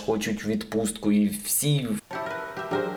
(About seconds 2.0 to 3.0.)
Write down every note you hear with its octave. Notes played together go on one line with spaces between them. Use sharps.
E4 G4 C#5 A5
A#4 B4
G4 E5
F#3 D4 G4 G#4 A#4 C5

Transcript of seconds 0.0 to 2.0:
хочуть відпустку, і всі